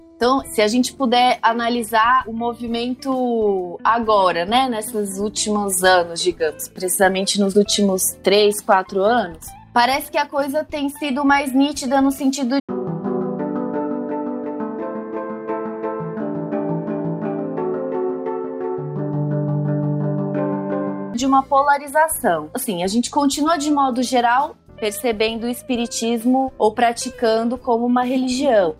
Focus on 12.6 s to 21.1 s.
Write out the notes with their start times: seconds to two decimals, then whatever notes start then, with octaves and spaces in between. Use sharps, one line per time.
12.69 G3 B3 F#4
12.87 E3
13.04 G3 B3 F#4
13.21 B3
13.39 D4 A4
13.56 B3
13.74 D4 A4
13.91 B3
14.09 D4 A4
14.26 B3
14.44 D4 A4
14.60 A3
14.79 E4 A4 C5
14.95 A3
15.13 E4 A4 C5
15.30 A3
15.48 E4 A4 C5
15.65 A3
15.83 E4 A4 C5
16.00 E3
16.17 A3 D4 G4
16.35 E3
16.52 A3 D4 G4
16.69 E3
16.87 A3 D4 G4
17.05 E3
17.22 A3 D4 G4
17.39 C4
17.57 F#4 A4
17.74 C4
17.92 F#4 A4
18.09 C4
18.26 F#4 A4
18.44 C4
18.61 F#4 A4
18.78 D3
18.96 G3 D4
19.13 D3
19.31 G3 D4
19.48 D3
19.65 G3 D4
19.83 D3
20.00 G3 D4
20.18 G3
20.34 D4 G4 C5
20.53 G3
20.70 D4 G4 C5
20.87 G3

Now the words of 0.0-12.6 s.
Então, se a gente puder analisar o movimento agora, né, nesses últimos anos, digamos, precisamente nos últimos três, quatro anos, parece que a coisa tem sido mais nítida no sentido